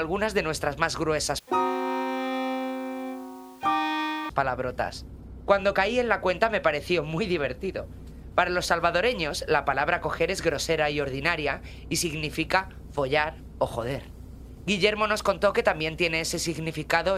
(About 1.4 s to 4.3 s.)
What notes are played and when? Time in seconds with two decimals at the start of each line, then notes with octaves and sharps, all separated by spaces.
1.51 C4 F#4 A#5 D#6
3.63 D#4 G5 D6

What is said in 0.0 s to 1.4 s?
algunas de nuestras más gruesas